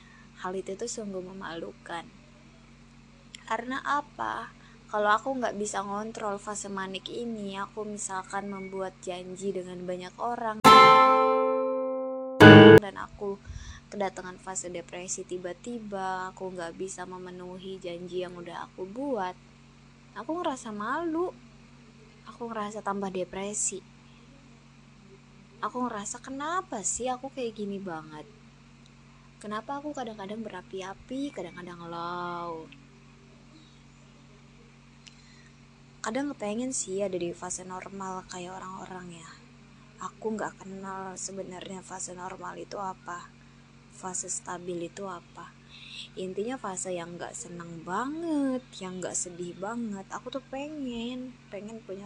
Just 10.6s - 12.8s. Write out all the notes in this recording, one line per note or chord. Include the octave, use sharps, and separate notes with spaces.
C4 A4 C6
A2 D#3 G#3 F#6